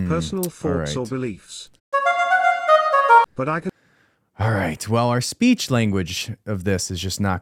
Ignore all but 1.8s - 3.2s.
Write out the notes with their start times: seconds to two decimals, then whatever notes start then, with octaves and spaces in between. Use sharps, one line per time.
1.93 C#5
2.06 F5
2.18 F5
2.31 F#5
2.43 F5
2.68 D#5
2.93 C#5
3.09 A#4